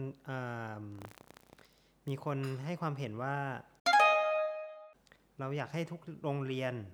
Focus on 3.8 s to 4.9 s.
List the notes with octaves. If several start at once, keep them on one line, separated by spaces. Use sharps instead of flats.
F5
G#5
D#5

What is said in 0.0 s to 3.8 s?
เอิ่มมีคนให้ความเห็นว่า